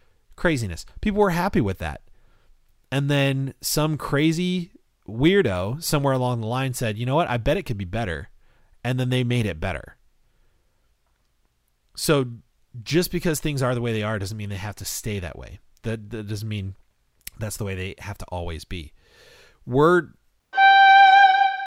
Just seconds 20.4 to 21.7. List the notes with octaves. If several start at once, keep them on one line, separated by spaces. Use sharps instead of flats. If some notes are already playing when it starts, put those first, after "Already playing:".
G5